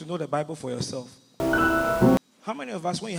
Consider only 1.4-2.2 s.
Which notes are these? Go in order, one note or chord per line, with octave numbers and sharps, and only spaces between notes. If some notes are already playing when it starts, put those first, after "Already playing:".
Already playing: C2 C3 E3
F#6
E6
C3 F#3 C4